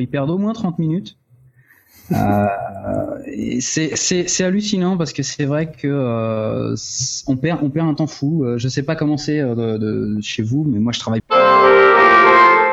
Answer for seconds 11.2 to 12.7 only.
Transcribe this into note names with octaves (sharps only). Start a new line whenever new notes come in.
C3 G3 A#3 A4 C5
G4 A#4
A2 F3 A#3 G4 A#4
A4 C5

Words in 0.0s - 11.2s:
ils perdent au moins 30 minutes. Euh, c'est hallucinant parce que c'est vrai que euh, on perd on perd un temps fou. Euh, je sais pas comment c'est euh, de, de, chez vous, mais moi je travaille